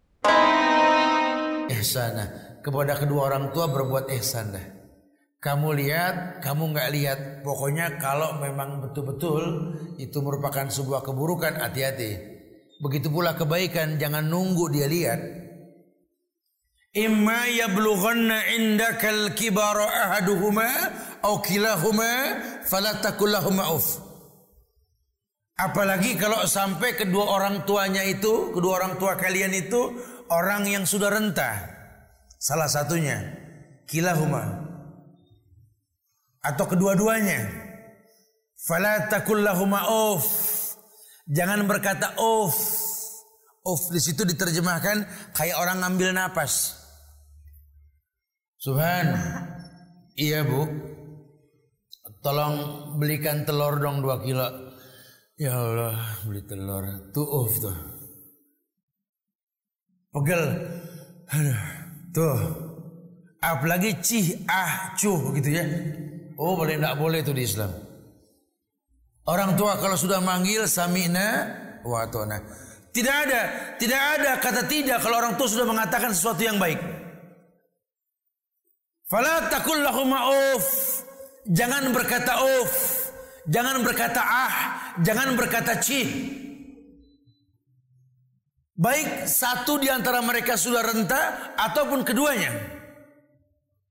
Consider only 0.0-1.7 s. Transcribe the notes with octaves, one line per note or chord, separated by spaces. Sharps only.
G#3 B3 C4 D#4 E4